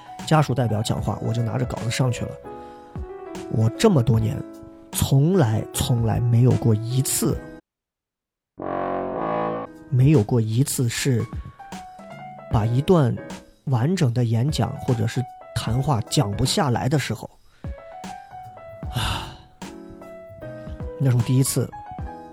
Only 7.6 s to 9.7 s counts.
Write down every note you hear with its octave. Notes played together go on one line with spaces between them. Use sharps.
F#1
A1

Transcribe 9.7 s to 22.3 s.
没有过一次是把一段完整的演讲或者是谈话讲不下来的时候，啊，那是我第一次，